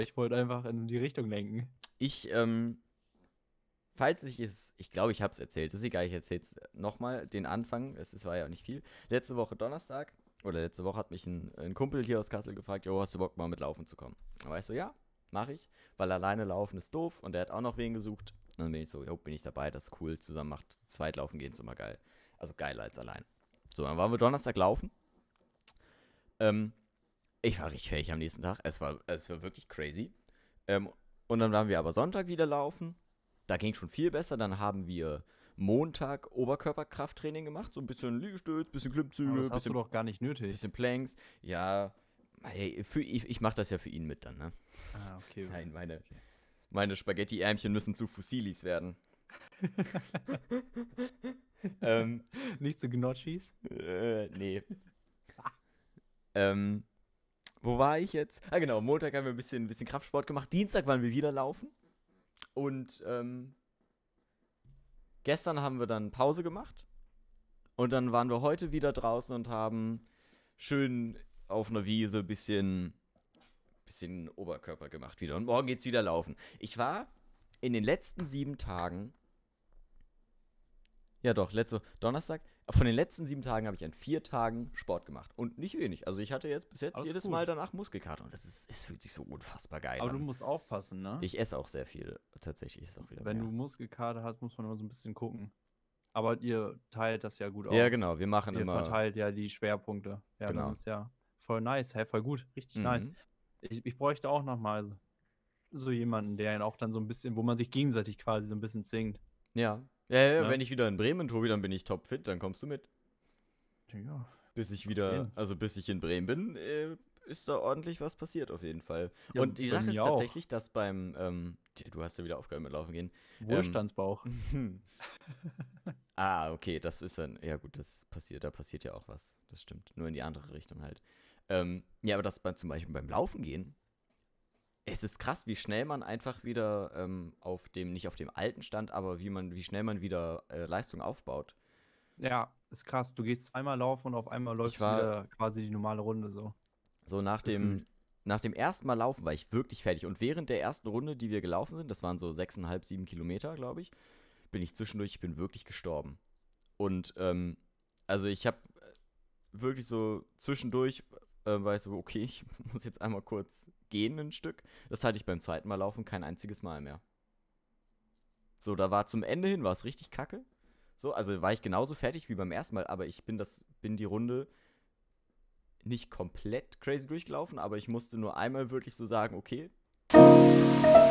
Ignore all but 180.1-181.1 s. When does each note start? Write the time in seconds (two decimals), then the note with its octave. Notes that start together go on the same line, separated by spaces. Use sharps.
180.14 C#3 F3 A#3 D#4 D#5
180.84 D#5
180.95 E5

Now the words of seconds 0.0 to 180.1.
ich wollte einfach in die Richtung lenken. Ich, ähm, falls ich es, ich glaube, ich habe es erzählt, ist egal, ich erzähle es nochmal, den Anfang, es, war ja auch nicht viel. Letzte Woche Donnerstag, oder letzte Woche hat mich ein, ein Kumpel hier aus Kassel gefragt, jo, hast du Bock mal mit Laufen zu kommen? Da war ich so, ja, mache ich, weil alleine laufen ist doof und der hat auch noch wen gesucht. Und dann bin ich so, jo, bin ich dabei, das ist cool, zusammen macht, zweit laufen gehen ist immer geil. Also geiler als allein. So, dann waren wir Donnerstag laufen. Ähm, ich war richtig fähig am nächsten Tag. Es war, es war wirklich crazy. Ähm, und dann waren wir aber Sonntag wieder laufen. Da ging schon viel besser. Dann haben wir Montag Oberkörperkrafttraining gemacht. So ein bisschen Liegestütz, bisschen Klimmzüge, Aber das hast du bisschen, doch gar nicht nötig. bisschen Planks. Ja, hey, für, ich, ich mache das ja für ihn mit dann, ne? Ah, okay. Nein, meine, meine Spaghetti-Ärmchen müssen zu Fusilis werden. ähm, Nicht zu Gnocchis? äh, nee. ähm, wo war ich jetzt? Ah, genau. Montag haben wir ein bisschen, ein bisschen Kraftsport gemacht. Dienstag waren wir wieder laufen. Und ähm, gestern haben wir dann Pause gemacht. Und dann waren wir heute wieder draußen und haben schön auf einer Wiese ein bisschen, bisschen Oberkörper gemacht wieder. Und morgen geht's wieder laufen. Ich war in den letzten sieben Tagen. Ja, doch, letzte Donnerstag. Von den letzten sieben Tagen habe ich an vier Tagen Sport gemacht. Und nicht wenig. Also ich hatte jetzt bis jetzt Alles jedes gut. Mal danach Muskelkater. Und das ist, es fühlt sich so unfassbar geil Aber du an. musst aufpassen, ne? Ich esse auch sehr viel. Tatsächlich ist auch wieder Wenn mehr. du Muskelkater hast, muss man immer so ein bisschen gucken. Aber ihr teilt das ja gut auf. Ja, genau. Wir machen Ihr immer. verteilt ja die Schwerpunkte. Ja, Genau. ist ja voll nice. Hä, voll gut. Richtig Mhm. nice. Ich, ich bräuchte auch noch mal so, so jemanden, der ihn auch dann so ein bisschen, wo man sich gegenseitig quasi so ein bisschen zwingt. Ja. Ja, ja, Ne? wenn ich wieder in Bremen Tobi, dann bin ich topfit, dann kommst du mit. Ja. Bis ich wieder, also bis ich in Bremen bin, äh, ist da ordentlich was passiert auf jeden Fall. Ja, Und die Sache ist auch. tatsächlich, dass beim, ähm, du hast ja wieder aufgehört mit Laufen gehen. Wohlstandsbauch. ah, okay, das ist dann, ja gut, das passiert, da passiert ja auch was. Das stimmt, nur in die andere Richtung halt. Ähm, ja, aber das bei, zum Beispiel beim Laufen gehen, es ist krass, wie schnell man einfach wieder ähm, auf dem, nicht auf dem alten Stand, aber wie man, wie schnell man wieder äh, Leistung aufbaut. Ja, ist krass. Du gehst zweimal laufen und auf einmal läufst du wieder quasi die normale Runde so. So nach dem, nach dem ersten Mal laufen war ich wirklich fertig. Und während der ersten Runde, die wir gelaufen sind, das waren so sechseinhalb, sieben Kilometer, glaube ich, bin ich zwischendurch, ich bin wirklich gestorben. Und ähm, also ich habe wirklich so zwischendurch, äh, war ich so, okay, ich muss jetzt einmal kurz gehen ein Stück. Das hatte ich beim zweiten Mal laufen kein einziges Mal mehr. So, da war zum Ende hin, war es richtig kacke. So, also war ich genauso fertig wie beim ersten Mal, aber ich bin das, bin die Runde nicht komplett crazy durchgelaufen, aber ich musste nur einmal wirklich so sagen, okay,